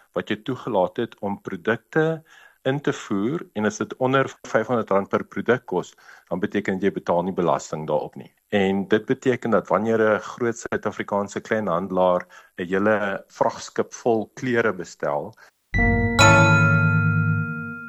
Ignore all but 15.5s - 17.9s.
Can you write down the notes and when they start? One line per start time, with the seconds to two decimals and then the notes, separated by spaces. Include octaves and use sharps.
15.74 G1 F#2 A2 A#3 B6
16.19 G#2 D#3 E3 C#4 E4 A4 F6 D#7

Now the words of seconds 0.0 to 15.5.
wat jy toegelaat het om produkte in te voer en as dit onder R500 per produk kos, dan beteken jy betaal nie belasting daarop nie. En dit beteken dat wanneer 'n groot Suid-Afrikaanse kleinhandelaar 'n hele vragskip vol klere bestel